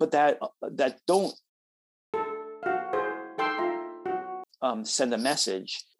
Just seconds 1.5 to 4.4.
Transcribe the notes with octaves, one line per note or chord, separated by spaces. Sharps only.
A4
F#4 F5
E4 G#4 C5
D#4 A4 G5 C6 E6
F4 E5 A#5 C6
F#4